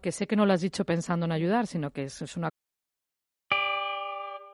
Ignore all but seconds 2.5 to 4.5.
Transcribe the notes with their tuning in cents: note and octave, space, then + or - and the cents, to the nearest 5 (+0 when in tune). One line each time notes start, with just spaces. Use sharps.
G4 +35 D5 +0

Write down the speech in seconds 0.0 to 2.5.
Que sé que no lo has dicho pensando en ayudar, sino que es, es una